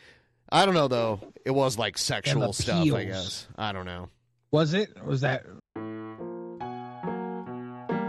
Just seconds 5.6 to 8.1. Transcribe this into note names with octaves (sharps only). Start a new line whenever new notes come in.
A2
F3 A#3
B2 F#5 G#5
F#3 A#3
B2
G3 A#3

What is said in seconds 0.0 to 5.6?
I don't know though. It was like sexual stuff, I guess. I don't know. Was it? Was that